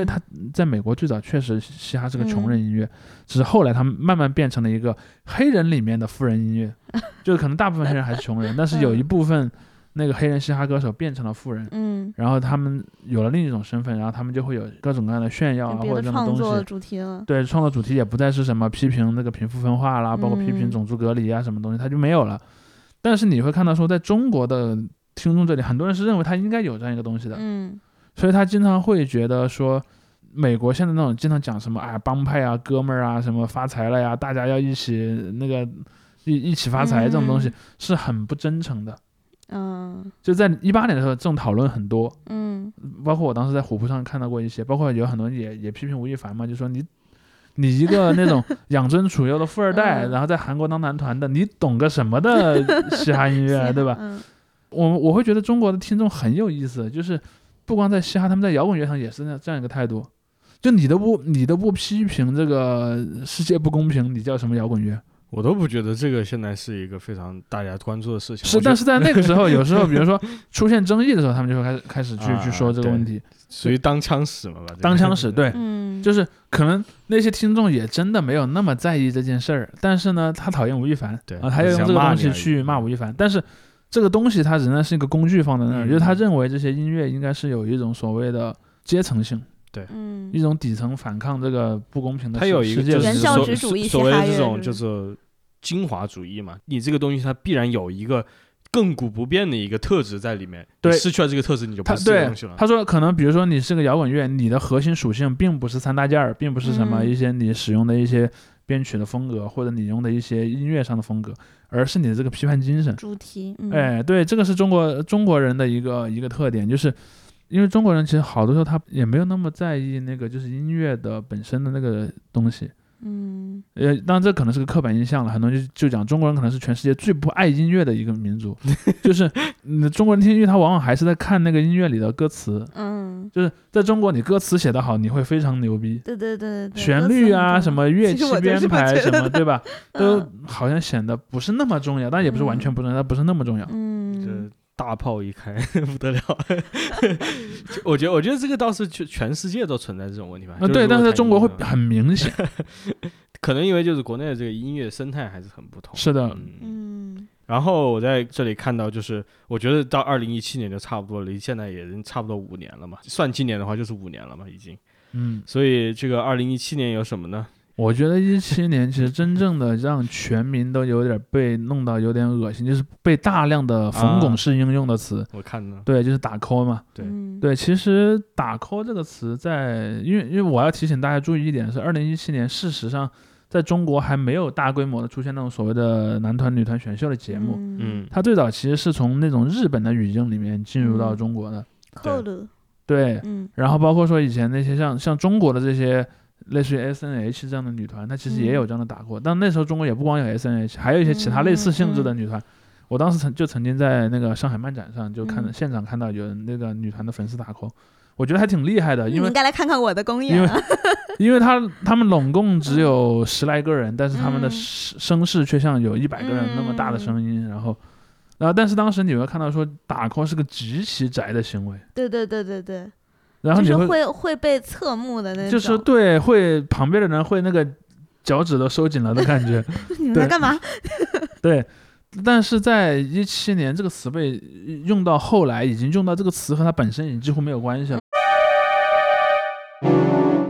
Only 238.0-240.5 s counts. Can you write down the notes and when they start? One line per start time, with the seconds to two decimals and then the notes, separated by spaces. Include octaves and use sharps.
238.13 D5 D#5 F#5 G5
239.81 C#3 E3 F#3 D4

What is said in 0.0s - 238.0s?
它在美国最早确实嘻哈是个穷人音乐，只是后来它慢慢变成了一个黑人里面的富人音乐，就是可能大部分黑人还是穷人，但是有一部分那个黑人嘻哈歌手变成了富人。嗯，然后他们有了另一种身份，然后他们就会有各种各样的炫耀啊，或者这样的东创作的西。主题了。对，创作主题也不再是什么批评那个贫富分化啦，包括批评嗯种族隔离啊什么东西，它就没有了。但是你会看到说，在中国的听众这里，很多人是认为他应该有这样一个东西的，嗯所以他经常会觉得说，美国现在那种经常讲什么哎帮派啊、哥们儿啊、什么发财了呀，大家要一起那个一一起发财这种东西嗯是很不真诚的。嗯就在一八年的时候，这种讨论很多，嗯包括我当时在虎扑上看到过一些，包括有很多人也也批评吴亦凡嘛，就说你你一个那种养尊处优的富二代， 嗯然后在韩国当男团的，你懂个什么的嘻哈音乐， 对吧？嗯我我会觉得中国的听众很有意思，就是不光在嘻哈，他们在摇滚乐上也是那这样一个态度。就你都不你都不批评这个世界不公平，你叫什么摇滚乐？我都不觉得这个现在是一个非常大家关注的事情。是，但是在那个时候，有时候比如说出现争议的时候，他们就会开始开始去啊去说这个问题，属于当枪使嘛吧？当枪使。对，嗯，就是可能那些听众也真的没有那么在意这件事儿，但是呢，他讨厌吴亦凡，对啊，他要用这个东西去骂吴亦凡，但是这个东西它仍然是一个工具放在那儿，嗯就是他认为这些音乐应该是有一种所谓的阶层性，嗯一种底层反抗这个不公平的世它有一个就是所谓的这种就是精华主义嘛，你这个东西它必然有一个亘古不变的一个特质在里面，对你失去了这个特质，你就不是这个东西了。他说，可能比如说你是个摇滚乐，你的核心属性并不是三大件儿，并不是什么嗯一些你使用的一些编曲的风格，或者你用的一些音乐上的风格，而是你的这个批判精神。主题，嗯哎，对，这个是中国中国人的一个一个特点，就是因为中国人其实好多时候他也没有那么在意那个就是音乐的本身的那个东西。嗯呃，当然这可能是个刻板印象了，很多人就就讲中国人可能是全世界最不爱音乐的一个民族，就是嗯，中国人听音乐他往往还是在看那个音乐里的歌词，嗯，就是在中国你歌词写得好，你会非常牛逼。对对对旋律啊，什么乐器编排什么，对吧？都嗯好像显得不是那么重要，但也不是完全不重要，它不是那么重要。嗯这大炮一开不得了，我觉得，我觉得这个倒是全全世界都存在这种问题吧。啊，对，但是在中国会很明显。可能因为就是国内的这个音乐生态还是很不同。是的，嗯，嗯然后我在这里看到，就是我觉得到二零一七年就差不多了，离现在也差不多五年了嘛。算今年的话就是五年了嘛，已经。嗯，所以这个二零一七年有什么呢？我觉得一七年其实真正的让全民都有点被弄到有点恶心，就是被大量的冯巩式应用的词，我看呢，对，就是打 call 嘛。对。嗯。对，其实打 call 这个词在，因为因为我要提醒大家注意一点是，二零一七年事实上 在中国还没有大规模的出现那种所谓的男团女团选秀的节目，嗯，嗯，它最早其实是从那种日本的语境里面进入到嗯。中国的，扣了，对，嗯。然后包括说以前那些像像中国的这些 类似于 S N H 这样的女团，她其实也有这样的打过，但那时候中国也不光有 S N H，还有一些其他类似性质的女团。我当时曾就曾经在那个上海漫展上就看、嗯。现场看到有那个女团的粉丝打 call，我觉得还挺厉害的，因为你应该来看看我的公因为演啊，因为他他们拢共只有十来个人，但是他们的声势却像有一百个人那么大的声音，然后。然后，但是当时你会看到说打 call 是个极其宅的行为，对对对对对，然后你会就是会会被侧目的那种，就是对，会旁边的人会那个脚趾都收紧了的感觉，你们对在干嘛？对。但是在一七年，这个词被用到后来，已经用到这个词和它本身已经几乎没有关系了。